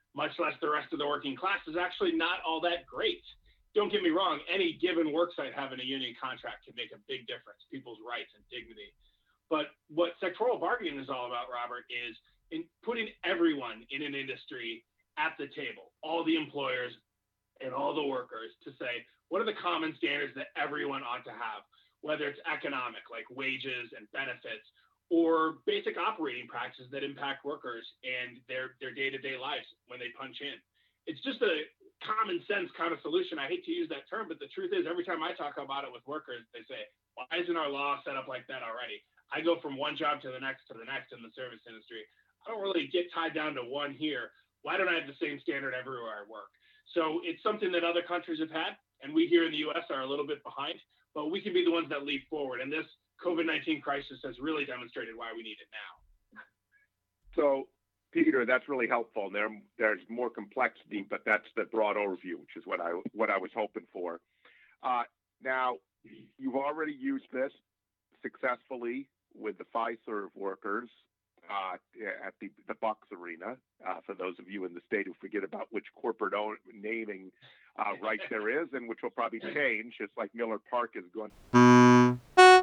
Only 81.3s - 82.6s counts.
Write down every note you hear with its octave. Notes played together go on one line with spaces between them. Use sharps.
B2
F#4